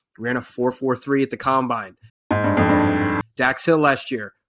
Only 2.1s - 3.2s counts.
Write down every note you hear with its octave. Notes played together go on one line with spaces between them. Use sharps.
G#2
G2
F2
G2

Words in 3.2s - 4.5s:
Dax Hill last year,